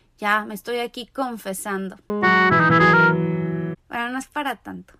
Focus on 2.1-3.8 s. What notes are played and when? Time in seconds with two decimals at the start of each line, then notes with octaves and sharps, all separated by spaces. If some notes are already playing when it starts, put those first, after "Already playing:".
Already playing: G#3
2.23 F#3 F#4
2.51 E3 E4
2.60 D#4
2.70 E3 E4
2.79 F#3 G#4
2.93 A#4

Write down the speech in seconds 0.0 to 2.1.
ya me estoy aquí confesando.